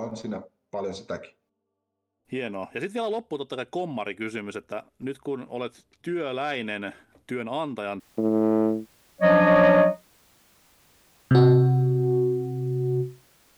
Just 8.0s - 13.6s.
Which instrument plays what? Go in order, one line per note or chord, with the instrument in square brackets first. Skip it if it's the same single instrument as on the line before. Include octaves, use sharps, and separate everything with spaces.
[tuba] A2
[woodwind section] F3 F#3 C#4 D4 C#5 D#5
[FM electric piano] C3 F#4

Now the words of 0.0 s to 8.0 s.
on siinä paljon sitäkin. Hienoa. Ja sitten vielä loppuun totta kai kommarikysymys, että nyt kun olet työläinen työnantajan